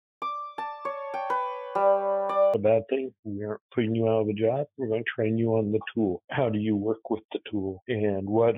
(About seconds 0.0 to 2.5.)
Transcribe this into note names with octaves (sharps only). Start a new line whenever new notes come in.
D6
A5
C#5
G5
B4
G3
D5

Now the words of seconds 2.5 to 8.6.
a bad thing. We aren't putting you out of a job. We're going to train you on the tool. How do you work with the tool, and what